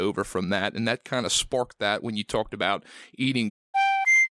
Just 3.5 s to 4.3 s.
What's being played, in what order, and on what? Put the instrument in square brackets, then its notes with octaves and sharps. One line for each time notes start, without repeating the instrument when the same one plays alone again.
[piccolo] G5
C7